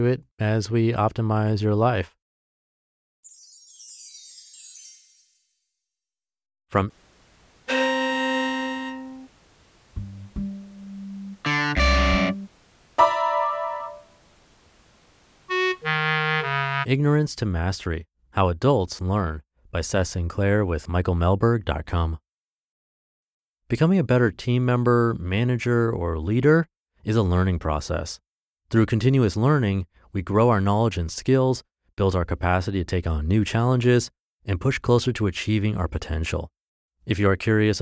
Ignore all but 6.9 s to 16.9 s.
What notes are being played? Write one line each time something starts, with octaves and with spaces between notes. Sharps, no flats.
C4 C5 A#5
G2
G3
D3
C2 F#2 D5
G3
D5 E5 A#5 B5 D6
F#4
D#3
C#3